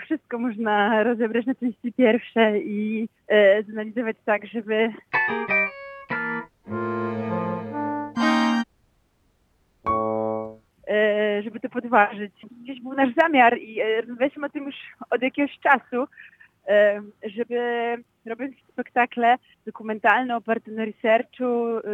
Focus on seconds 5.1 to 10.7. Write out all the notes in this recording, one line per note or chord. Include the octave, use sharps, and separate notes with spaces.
F#4 B4 A5
A#3 G4 G#4
G3 G4 D#5 G5
C#5
E3 A#3 B4 A5 F6
A2 A#3 F4
F3
D4
A#3 C#4 D#4 G5 A#5 C6 G6
A2 C#6